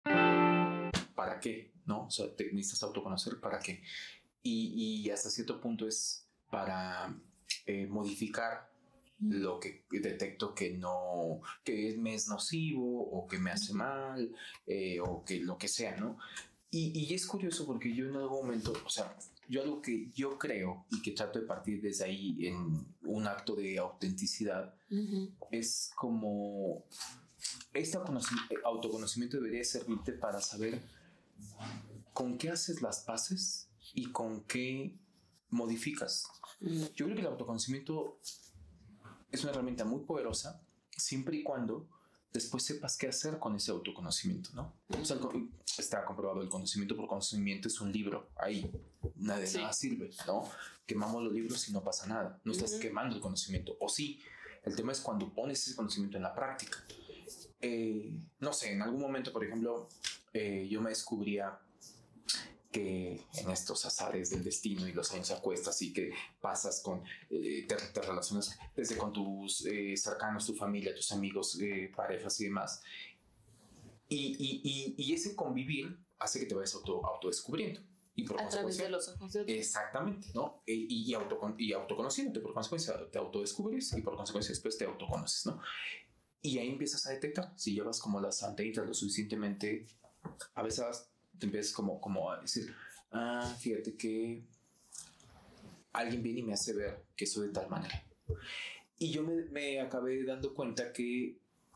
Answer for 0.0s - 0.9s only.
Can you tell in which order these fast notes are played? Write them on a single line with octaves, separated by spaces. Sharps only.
D4 G4 F3 A4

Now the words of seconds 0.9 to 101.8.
¿para qué? ¿No? O sea, te necesitas autoconocer, ¿para qué? Y, y hasta cierto punto es para eh, modificar lo que detecto que no, que me es nocivo o que me hace mal eh, o que lo que sea, ¿no? Y, y, es curioso porque yo en algún momento, o sea, yo algo que yo creo y que trato de partir desde ahí en un acto de autenticidad es como este autoconocimiento debería servirte para saber con qué haces las paces y con qué modificas. Yo creo que el autoconocimiento es una herramienta muy poderosa siempre y cuando después sepas qué hacer con ese autoconocimiento, ¿no? O sea, está comprobado, el conocimiento por conocimiento es un libro, ahí, nada de nada sirve, ¿no? Quemamos los libros y no pasa nada, no estás quemando el conocimiento, o sí, el tema es cuando pones ese conocimiento en la práctica. Eh, no sé, en algún momento, por ejemplo, eh, yo me descubría que en estos azares del destino y los años acuestas y que pasas con, eh, te, relacionas desde con tus eh, cercanos, tu familia, tus amigos, eh, parejas y demás. Y, y, y, ese convivir hace que te vayas auto, autodescubriendo. Y por a través de los ojos de otros. Exactamente, ¿no? Y, y, auto, y autoconociéndote, por consecuencia te autodescubres y por consecuencia después te autoconoces, ¿no? Y ahí empiezas a detectar, si llevas como las antenitas lo suficientemente, a veces te empiezas como, como a decir, ah, fíjate que alguien viene y me hace ver que soy de tal manera. Y yo me, me acabé dando cuenta que